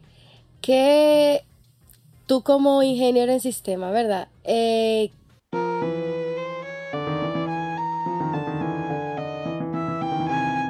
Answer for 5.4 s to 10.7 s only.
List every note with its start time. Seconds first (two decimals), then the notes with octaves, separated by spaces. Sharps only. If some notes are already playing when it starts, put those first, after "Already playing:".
5.53 F3 A#4
5.82 E3 B4
6.37 C5
6.65 C#5
6.93 D3 D5
7.07 D#3
7.22 E3
7.35 E3
7.49 G#5
7.78 A#5
8.06 F3
8.20 D#3
8.33 D3 A5
8.47 D#3
8.61 E3 G#5
8.90 D3
9.17 D3 D#5
9.45 E3
9.60 E3
9.74 E3 E5
9.88 E3
10.02 E3 G5
10.12 D#3
10.20 E3
10.29 C3 G#5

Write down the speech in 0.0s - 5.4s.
¿qué tú como ingeniero en sistema, ¿verdad? Eh,